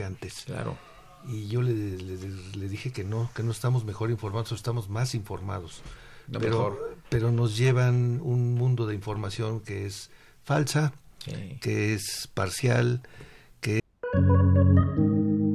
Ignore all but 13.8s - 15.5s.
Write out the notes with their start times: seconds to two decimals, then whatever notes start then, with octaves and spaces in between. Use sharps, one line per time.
14.03 B4
14.13 F#2 C#3 C#5
14.29 B4
14.34 C#5
14.56 C#5
14.77 D#5
14.97 G#2 D#3